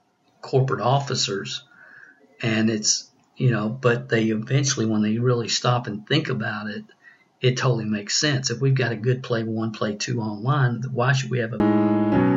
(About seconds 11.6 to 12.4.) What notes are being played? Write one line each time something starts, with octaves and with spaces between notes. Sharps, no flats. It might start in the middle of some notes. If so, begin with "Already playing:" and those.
Already playing: A2 G#3 D#4
B2 F#3 C#4